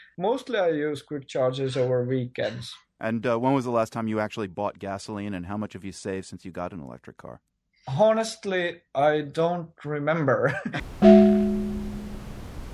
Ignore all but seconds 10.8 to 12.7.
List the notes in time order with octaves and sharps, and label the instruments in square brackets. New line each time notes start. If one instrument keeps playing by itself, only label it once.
[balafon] G#3 F#4 E5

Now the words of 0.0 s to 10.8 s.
Mostly I use quick chargers over weekends. And uh, when was the last time you actually bought gasoline, and how much have you saved since you got an electric car? Honestly, I don't remember